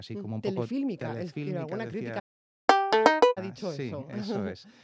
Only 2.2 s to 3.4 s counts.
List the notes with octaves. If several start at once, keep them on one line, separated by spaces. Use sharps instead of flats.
G4
A3
D#4
B4